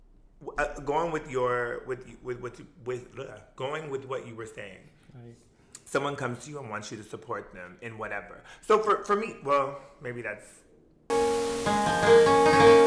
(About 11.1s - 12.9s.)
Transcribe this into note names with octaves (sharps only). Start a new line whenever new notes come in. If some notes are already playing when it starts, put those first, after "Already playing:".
Already playing: A#3 C#4
G#3
F3
G#3 A#3
C#4
D#4
C#4
A#3
C#4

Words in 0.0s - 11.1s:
uh, going with your with with with with uh, going with what you were saying. Someone comes to you and wants you to support them in whatever. So for for me, well, maybe that's